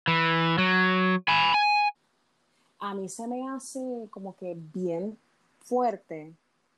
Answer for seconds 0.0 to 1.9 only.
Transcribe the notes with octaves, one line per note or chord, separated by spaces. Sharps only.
E3
F#3
G#5 B5
G#5